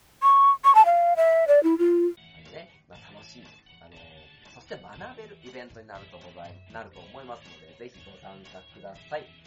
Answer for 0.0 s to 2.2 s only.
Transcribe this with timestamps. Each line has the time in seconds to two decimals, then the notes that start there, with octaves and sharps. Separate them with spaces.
0.23 C#6
0.65 C#6
0.75 A5
0.85 F5
1.17 E5
1.48 D5
1.63 E4
1.79 F4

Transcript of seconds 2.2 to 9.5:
あのね、まあ、楽しい、あのそして学べるイベントになるとござい、なると思いますので、ぜひご参加ください。